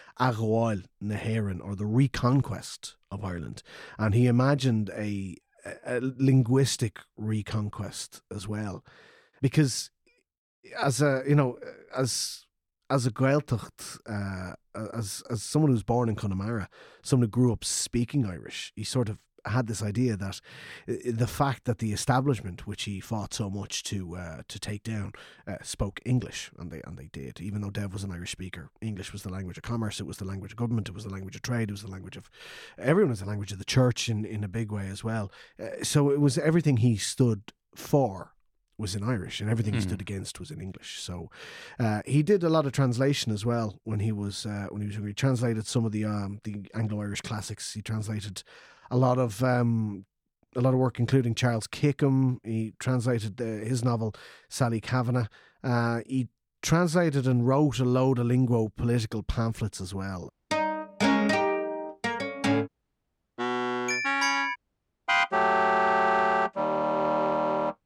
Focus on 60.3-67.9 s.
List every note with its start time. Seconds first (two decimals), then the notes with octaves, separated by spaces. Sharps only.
60.51 D#4
61.00 G#3 A#3 C#4
61.29 D#4 G4
62.04 A#3
62.20 C#4
62.44 D2 A2 C#4
63.39 B2
63.88 A6 D7
64.05 C#4
64.21 B5 G#6 C#7
65.09 F5 G5 B5 C6 D#6 F#6
65.32 F#3 A3 G4
66.56 D#2 G3